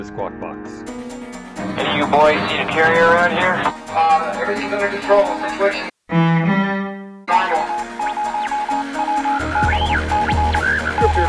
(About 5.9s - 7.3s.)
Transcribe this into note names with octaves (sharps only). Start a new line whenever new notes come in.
E3
G3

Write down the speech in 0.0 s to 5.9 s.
the squawk box. Any you boys need a carrier around here? Uh, everything's under control. Situation